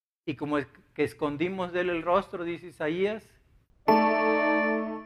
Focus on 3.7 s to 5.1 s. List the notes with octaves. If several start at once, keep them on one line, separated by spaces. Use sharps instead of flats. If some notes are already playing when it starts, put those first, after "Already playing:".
A3 D#4 D5 A5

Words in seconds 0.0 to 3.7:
Y como que escondimos de él el rostro, dice Isaías,